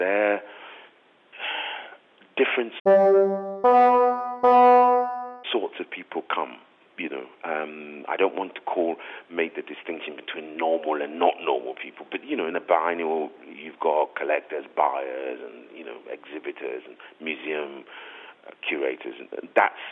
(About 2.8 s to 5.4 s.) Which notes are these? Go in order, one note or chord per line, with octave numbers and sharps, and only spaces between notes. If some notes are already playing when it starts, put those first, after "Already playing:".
G3
B3
B3